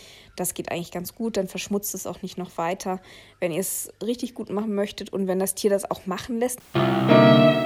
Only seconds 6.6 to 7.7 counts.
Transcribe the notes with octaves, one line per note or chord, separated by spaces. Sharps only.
C2 C3 F4
D3 A#3 D#4 F#4 D5 E5